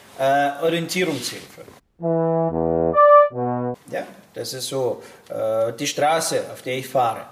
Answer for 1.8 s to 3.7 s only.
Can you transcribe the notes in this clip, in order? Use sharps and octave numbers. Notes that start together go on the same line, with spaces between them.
E3
E2
D5
B2